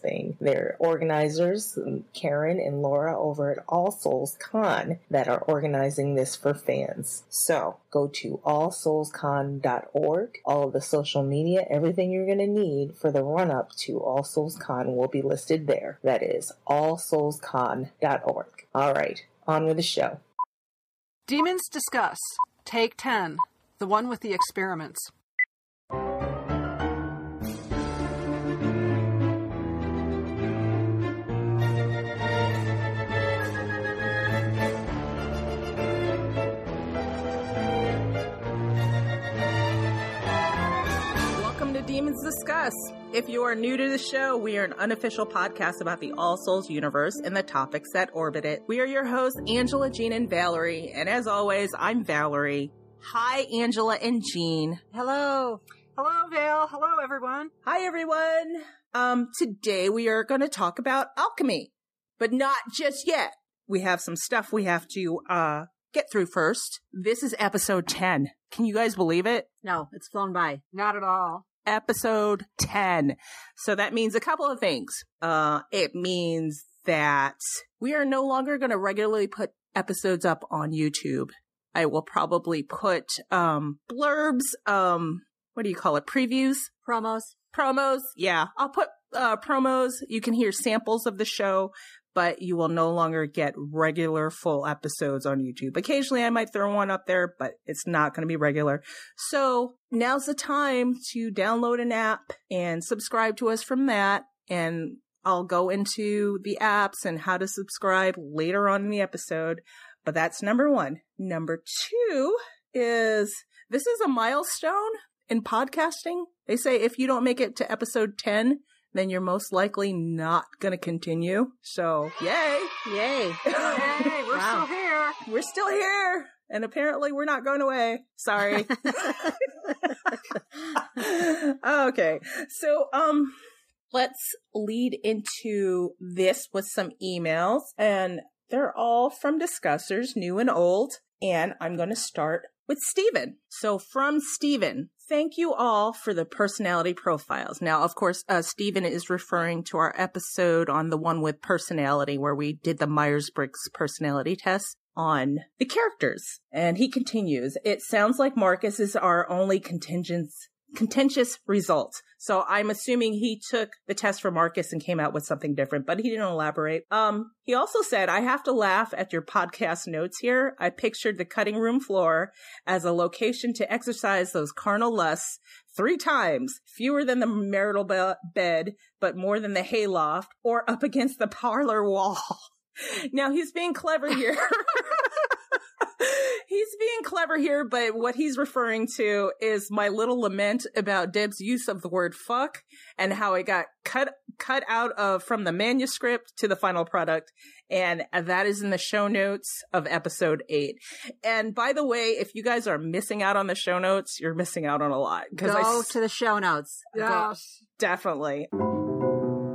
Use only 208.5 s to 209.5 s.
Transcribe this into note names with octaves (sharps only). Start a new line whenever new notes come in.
G2
A2 F#4 C5 F#5 B5
D#3
C3
B2 F#4 C5 F#5 B5
B2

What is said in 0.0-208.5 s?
thing. They're organizers, um, Karen and Laura over at All Souls Con, that are organizing this for fans. So go to allsoulscon.org. All of the social media, everything you're going to need for the run up to All Souls Con will be listed there. That is allsoulscon.org. All right, on with the show. Demons Discuss, Take 10, the one with the experiments. Demons Discuss. If you are new to the show, we are an unofficial podcast about the All Souls universe and the topics that orbit it. We are your hosts, Angela, Jean, and Valerie. And as always, I'm Valerie. Hi, Angela and Jean. Hello. Hello, Vale. Hello, everyone. Hi, everyone. Um, today we are going to talk about alchemy, but not just yet. We have some stuff we have to, uh, get through first. This is episode 10. Can you guys believe it? No, it's flown by. Not at all. Episode 10. So that means a couple of things. Uh, it means that we are no longer going to regularly put episodes up on YouTube. I will probably put, um, blurbs, um, what do you call it? Previews? Promos. Promos? Yeah. I'll put, uh, promos. You can hear samples of the show, but you will no longer get regular full episodes on YouTube. Occasionally I might throw one up there, but it's not going to be regular. So now's the time to download an app and subscribe to us from that. And I'll go into the apps and how to subscribe later on in the episode. But that's number one. Number two is this is a milestone in podcasting. They say if you don't make it to episode 10, then you're most likely not going to continue. So, yay. Yay. Yay. we're Wow. still here. We're still here. And apparently we're not going away. Sorry. okay. So, um, let's lead into this with some emails and they're all from discussers, new and old. And I'm going to start with Stephen. So from Stephen, thank you all for the personality profiles. Now, of course, uh, Stephen is referring to our episode on the one with personality where we did the Myers-Briggs personality test on the characters. And he continues, it sounds like Marcus is our only contingent contentious result. So I'm assuming he took the test for Marcus and came out with something different, but he didn't elaborate. Um, he also said, I have to laugh at your podcast notes here. I pictured the cutting room floor as a location to exercise those carnal lusts three times, fewer than the marital be- bed, but more than the hayloft or up against the parlor wall. now he's being clever here. he's being clever here, but what he's referring to is my little lament about Deb's use of the word fuck and how it got cut cut out of from the manuscript to the final product. And that is in the show notes of episode eight. And by the way, if you guys are missing out on the show notes, you're missing out on a lot. Go I to the show notes. Go- Yes. definitely.